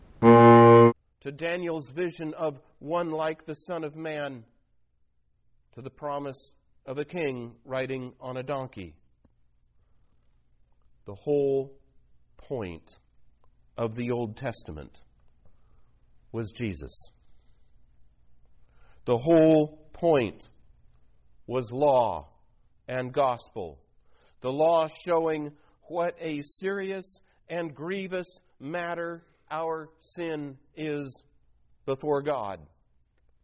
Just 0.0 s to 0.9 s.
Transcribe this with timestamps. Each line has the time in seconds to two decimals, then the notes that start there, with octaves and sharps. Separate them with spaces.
0.23 A#2